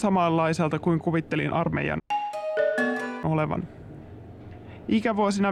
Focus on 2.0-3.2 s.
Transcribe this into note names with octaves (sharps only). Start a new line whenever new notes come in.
G#5
D#5
A4 D5
A#3 B3 F#4
G4 B4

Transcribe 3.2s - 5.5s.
olevan. Ikävuosina